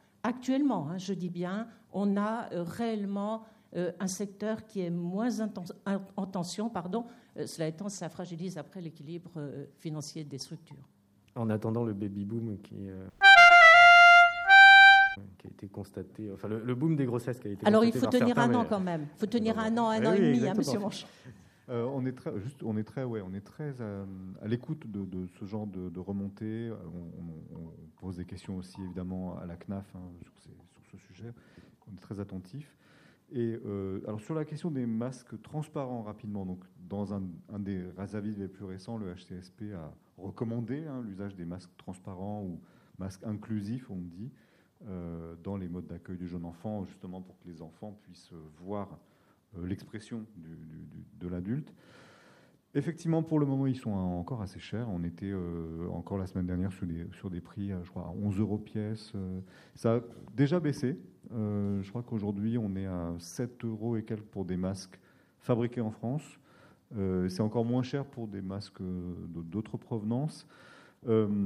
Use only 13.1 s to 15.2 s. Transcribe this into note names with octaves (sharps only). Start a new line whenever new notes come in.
G5
F5
F5
E5
F5
G5